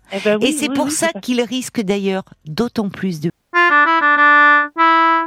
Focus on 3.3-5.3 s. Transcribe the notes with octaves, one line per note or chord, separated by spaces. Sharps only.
F4
D4
E4
D4
D4
E4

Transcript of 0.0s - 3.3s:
Eh ben oui, et c'est oui, pour oui, ça qu'il risque d'ailleurs d'autant plus de